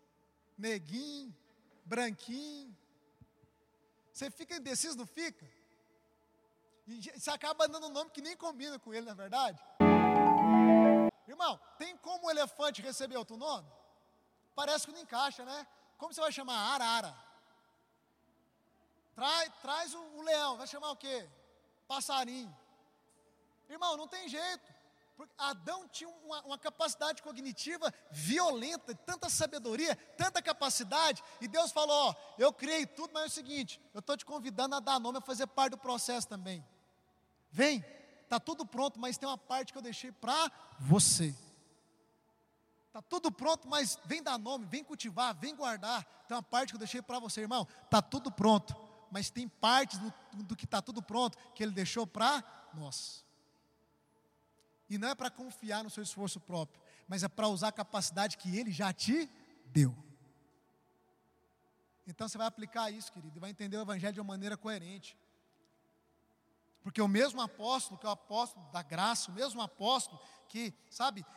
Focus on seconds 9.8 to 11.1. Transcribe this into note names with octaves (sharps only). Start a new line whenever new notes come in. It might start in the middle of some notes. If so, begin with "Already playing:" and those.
Already playing: F#2 E3 A3 D4 G#4 F#5
G#5
F#5
G#5
A5
E3 A3 E4 G#5
F#5
E5
D5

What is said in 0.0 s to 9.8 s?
Neguinho, Branquinho. Você fica indeciso, não fica? E você acaba dando um nome que nem combina com ele, na é verdade?